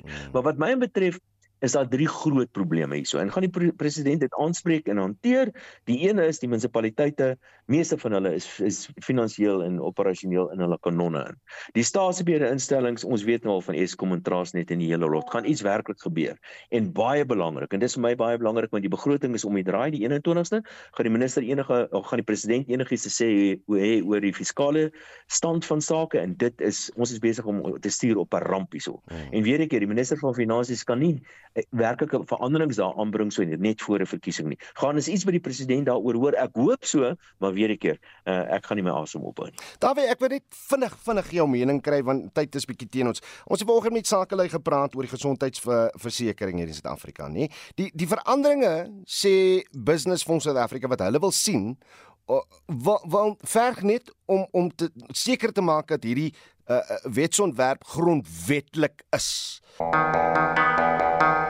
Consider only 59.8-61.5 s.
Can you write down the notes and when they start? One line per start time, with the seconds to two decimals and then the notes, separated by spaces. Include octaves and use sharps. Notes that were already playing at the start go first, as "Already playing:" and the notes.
Already playing: E2
59.93 D#3
60.14 E2
60.35 D#3
60.56 D#3 B3
60.78 E2
61.00 E2
61.20 D#3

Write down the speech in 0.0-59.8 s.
Hmm. Maar wat my betref is daar drie groot probleme hierso. En gaan die pre president dit aanspreek en hanteer. Die ene is die munisipaliteite, meeste van hulle is is finansiëel en operasioneel in hulle kanonne in. Die staatsbeheerde instellings, ons weet nou al van Eskom en Transnet en die hele lot, gaan iets werklik gebeur. En baie belangrik, en dis vir my baie belangrik want die begroting is om die draai die 21ste, gaan die minister enige of gaan die president enigiets te sê hoe hy oor die fiskale stand van sake en dit is ons is besig om te stuur op 'n ramp hierso. Hmm. En weer 'n keer, die minister van finansies kan nie werklike veranderings daar aanbring so net voor 'n verkiesing nie. Gaan is iets by die president daaroor hoor. Ek hoop so, maar weer 'n keer, uh, ek gaan nie my asem ophou nie. Dawie, ek wil net vinnig vinnig jou mening kry want tyd is bietjie teen ons. Ons het vanoggend met sakelei gepraat oor die gesondheidsversekering hier in Suid-Afrika, nê? Die die veranderinge sê Business Fonds South Africa wat hulle wil sien want verg net om om te seker te maak dat hierdie uh, wetsontwerp grondwetlik is.